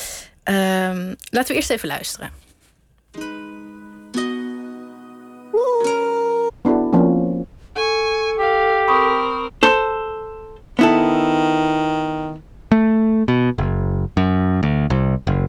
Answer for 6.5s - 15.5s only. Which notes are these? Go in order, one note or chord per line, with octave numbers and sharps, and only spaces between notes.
B3 D4 E4 F#4 A4
F3 A#3 C4 C#4
A4 G#5 C#6
G4 F5
C4 A#4 B5 C#6 D#6
A4 C5
D#3 B3 E4 A4
A3
B2
F#1
F#2
D2
C2
F#1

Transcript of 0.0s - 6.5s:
Ehm, laten we eerst even luisteren.